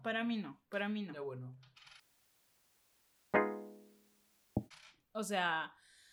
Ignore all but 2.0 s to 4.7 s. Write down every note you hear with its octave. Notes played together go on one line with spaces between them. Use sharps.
G#3 B3 D#4 F4 G#4